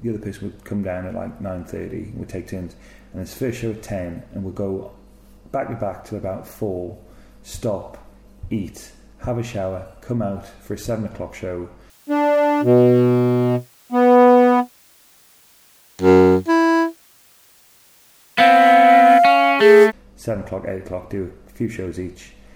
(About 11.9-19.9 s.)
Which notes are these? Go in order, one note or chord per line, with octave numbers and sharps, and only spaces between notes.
D4
B2
B3
F#2
E4
B3 C4 F5
C#4
A3 G#4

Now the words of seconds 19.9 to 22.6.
7 o'clock, 8 o'clock, do a few shows each